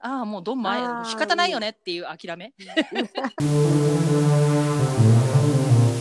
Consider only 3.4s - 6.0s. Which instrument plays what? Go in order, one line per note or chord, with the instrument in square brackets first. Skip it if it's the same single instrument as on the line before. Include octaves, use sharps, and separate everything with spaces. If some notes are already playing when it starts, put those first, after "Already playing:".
Already playing: [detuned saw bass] D3
E3
D3
E3
D3
C3
A2
A#2
C3
D3
D3
C3
A#2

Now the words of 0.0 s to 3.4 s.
ああ、もうどんまい仕方ないよねっていう諦め。